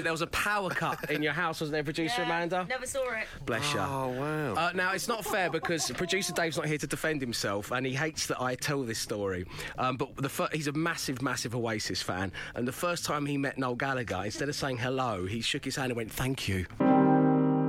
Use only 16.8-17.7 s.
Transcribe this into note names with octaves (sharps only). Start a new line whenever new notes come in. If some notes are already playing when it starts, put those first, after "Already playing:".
Already playing: D#3 G3 C4